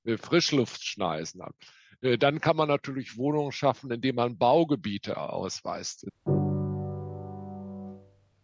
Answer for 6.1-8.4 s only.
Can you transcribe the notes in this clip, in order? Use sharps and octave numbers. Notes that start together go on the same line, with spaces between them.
G2 D3 F#3